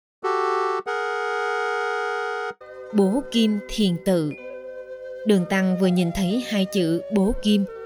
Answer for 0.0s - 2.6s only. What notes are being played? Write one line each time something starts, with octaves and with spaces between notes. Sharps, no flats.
F#4 G4 A4
G#4 A#4 F#5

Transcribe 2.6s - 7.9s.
Bố Kim Thiền Tự. Đường Tăng vừa nhìn thấy hai chữ Bố Kim,